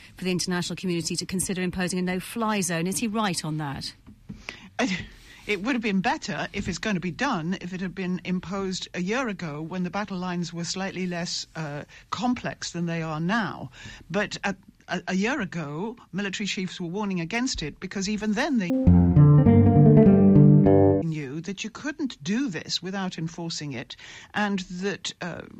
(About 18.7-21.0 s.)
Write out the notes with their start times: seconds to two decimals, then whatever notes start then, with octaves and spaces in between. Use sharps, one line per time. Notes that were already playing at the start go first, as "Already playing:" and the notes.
Already playing: C4
18.87 F2
19.16 D3
19.38 C4
19.46 G2 A#3
19.66 A#3
19.76 D3
19.86 A3
19.97 A3
20.06 G2 G3
20.35 D3
20.66 G2